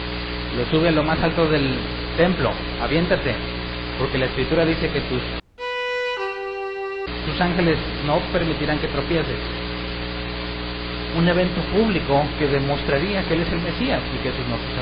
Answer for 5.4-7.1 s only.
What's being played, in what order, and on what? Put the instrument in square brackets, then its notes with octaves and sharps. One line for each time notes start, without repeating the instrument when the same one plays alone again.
[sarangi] B4
G4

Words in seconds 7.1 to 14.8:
tus ángeles no permitirán que tropieces. Un evento público que demostraría que Él es el Mesías y que Jesús no quiso